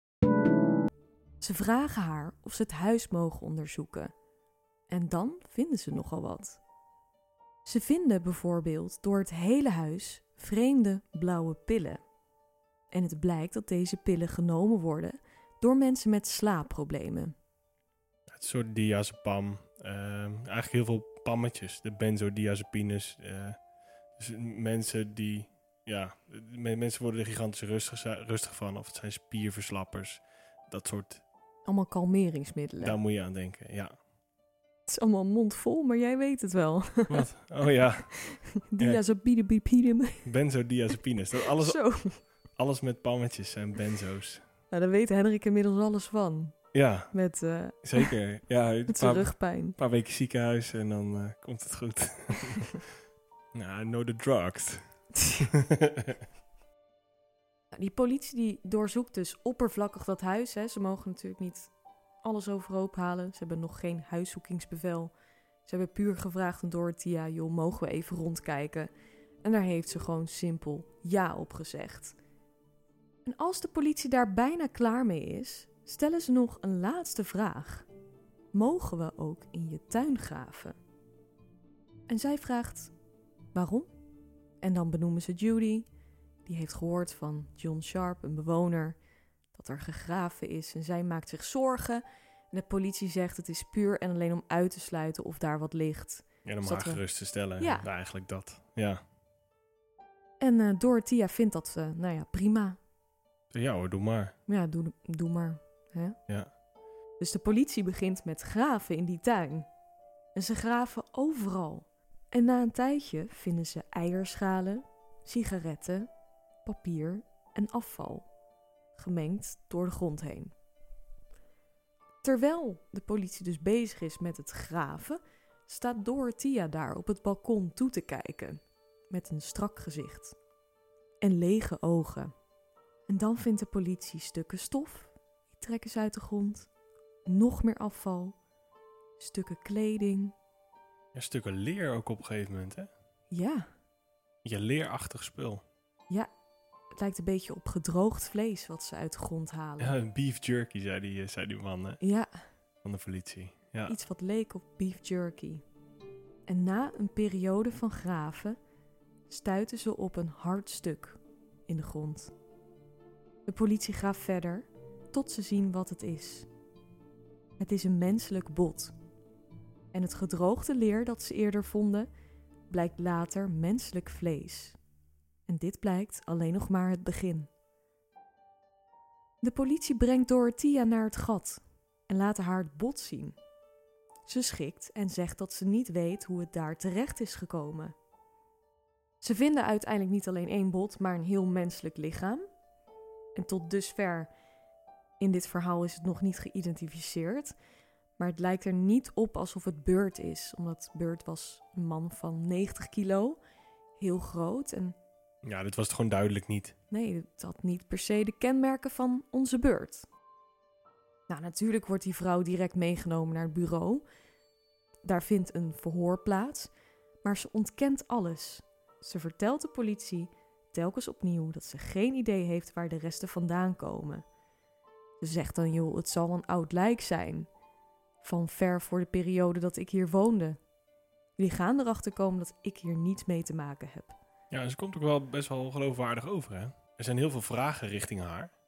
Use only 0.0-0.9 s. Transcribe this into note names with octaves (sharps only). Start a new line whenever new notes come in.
C3 F#3 G#3 A3 D4 B4
E3 C#4 D#4 E4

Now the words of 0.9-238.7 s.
Ze vragen haar of ze het huis mogen onderzoeken. En dan vinden ze nogal wat. Ze vinden bijvoorbeeld door het hele huis vreemde blauwe pillen. En het blijkt dat deze pillen genomen worden door mensen met slaapproblemen. Het soort diazepam. Ehm, eigenlijk heel veel pammetjes. De benzodiazepines. dus mensen die... Ja, me- mensen worden er gigantisch rustig, rustig van. Of het zijn spierverslappers. Dat soort... Allemaal kalmeringsmiddelen. Daar moet je aan denken, ja. Het is allemaal mondvol, maar jij weet het wel. Wat? Oh ja, Diazepidem. benzodiazepines. Dat alles, Zo. alles met pammetjes zijn benzo's. Nou, daar weet Henrik inmiddels alles van. Ja, Met, eh, zeker. Ja, een met zijn paar, rugpijn. paar weken ziekenhuis en dan eh, komt het goed. nou, know the drugs. Die politie die doorzoekt dus oppervlakkig dat huis. Hè. Ze mogen natuurlijk niet alles overhoop halen. Ze hebben nog geen huiszoekingsbevel. Ze hebben puur gevraagd aan Dorothea, joh, mogen we even rondkijken? En daar heeft ze gewoon simpel ja op gezegd. En als de politie daar bijna klaar mee is, stellen ze nog een laatste vraag. Mogen we ook in je tuin graven? En zij vraagt, waarom? En dan benoemen ze Judy, die heeft gehoord van John Sharp, een bewoner, dat er gegraven is en zij maakt zich zorgen. En de politie zegt het is puur en alleen om uit te sluiten of daar wat ligt. Ja, om haar we- gerust te stellen. Ja. Ja. Eigenlijk dat. Ja. En eh Dorothea vindt dat, eh, nou ja, prima. Ja hoor, doe maar. Ja, doe, doe maar. Hè? Ja. Dus de politie begint met graven in die tuin. En ze graven overal. En na een tijdje vinden ze eierschalen, sigaretten, papier en afval. Gemengd door de grond heen. Terwijl de politie dus bezig is met het graven, staat Dorothea daar op het balkon toe te kijken. Met een strak gezicht. En lege ogen. En dan vindt de politie stukken stof. Die trekken ze uit de grond. Nog meer afval. Stukken kleding. ja. Stukken leer ook op een gegeven moment, hè? Ja, Je leerachtig spul. ja. Het lijkt een beetje op gedroogd vlees wat ze uit de grond halen. Ja, beef jerky, zei die, eh, zei die man hè, Ja, van de politie. Ja. iets wat leek op beef jerky. En na een periode van graven stuiten ze op een hard stuk in de grond. De politie graaft verder tot ze zien wat het is. Het is een menselijk bot. En het gedroogde leer dat ze eerder vonden blijkt later menselijk vlees. En dit blijkt alleen nog maar het begin. De politie brengt Dorothea naar het gat en laat haar het bot zien. Ze schikt en zegt dat ze niet weet hoe het daar terecht is gekomen. Ze vinden uiteindelijk niet alleen één bot, maar een heel menselijk lichaam. En tot dusver in dit verhaal is het nog niet geïdentificeerd. Maar het lijkt er niet op alsof het Beurt is, omdat Beurt was een man van 90 kilo, heel groot en ja, dit was het gewoon duidelijk niet. Nee, het had niet per se de kenmerken van onze beurt. Nou, natuurlijk wordt die vrouw direct meegenomen naar het bureau. Daar vindt een verhoor plaats, maar ze ontkent alles. Ze vertelt de politie telkens opnieuw dat ze geen idee heeft waar de resten vandaan komen. Ze zegt dan, joh, het zal een oud lijk zijn. Van ver voor de periode dat ik hier woonde. Jullie gaan erachter komen dat ik hier niets mee te maken heb. Ja, en ze komt ook wel best wel geloofwaardig over, hè? Er zijn heel veel vragen richting haar